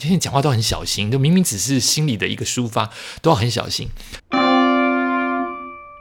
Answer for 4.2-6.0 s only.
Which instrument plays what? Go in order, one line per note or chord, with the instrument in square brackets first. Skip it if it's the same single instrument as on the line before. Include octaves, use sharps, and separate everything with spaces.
[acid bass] C4 [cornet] F4 [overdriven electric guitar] D5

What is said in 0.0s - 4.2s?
今天讲话都很小心，就明明只是心里的一个抒发，都要很小心。